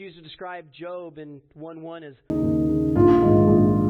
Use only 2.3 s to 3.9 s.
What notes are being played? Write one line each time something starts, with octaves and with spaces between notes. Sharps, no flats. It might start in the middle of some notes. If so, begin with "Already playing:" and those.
Already playing: D#2 C#3 D#4
D#2
C#3
A#1 F4
G#2 D#3
A#1